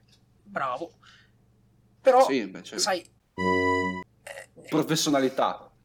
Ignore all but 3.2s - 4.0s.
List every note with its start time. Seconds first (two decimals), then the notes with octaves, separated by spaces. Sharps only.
3.38 F#2 B5